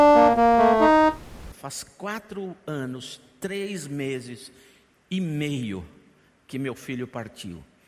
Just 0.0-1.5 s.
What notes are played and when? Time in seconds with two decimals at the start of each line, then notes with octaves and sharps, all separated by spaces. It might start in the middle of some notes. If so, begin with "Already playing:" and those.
Already playing: D4
0.15 A#3
0.37 A#3
0.58 A3
0.80 D#4